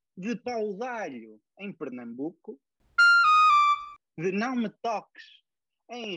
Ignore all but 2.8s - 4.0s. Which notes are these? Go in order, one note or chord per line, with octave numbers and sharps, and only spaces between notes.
F6
D#6
D6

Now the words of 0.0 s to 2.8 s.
de Paudalho, em Pernambuco,